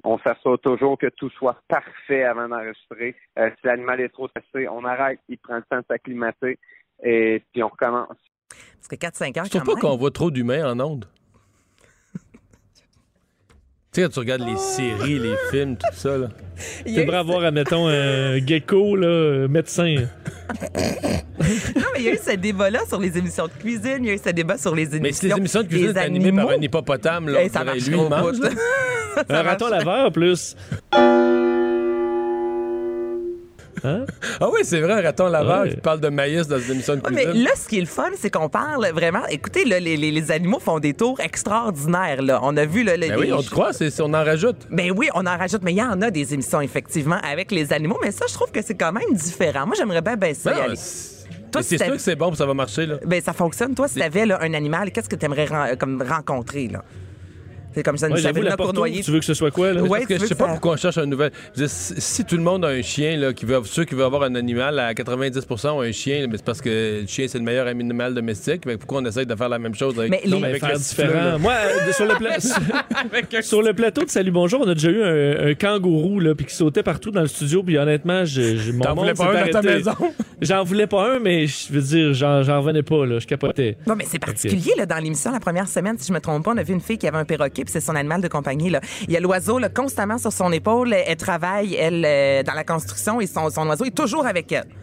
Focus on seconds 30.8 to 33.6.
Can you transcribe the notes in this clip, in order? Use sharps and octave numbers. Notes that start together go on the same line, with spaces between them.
B3 F4 D5 G#5